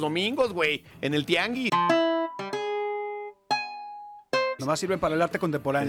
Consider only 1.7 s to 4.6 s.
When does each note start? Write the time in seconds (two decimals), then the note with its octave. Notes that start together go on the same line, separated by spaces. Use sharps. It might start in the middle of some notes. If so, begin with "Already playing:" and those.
1.72 F3
1.89 E4
2.39 G3
2.53 G#4
3.51 G#5
4.33 C5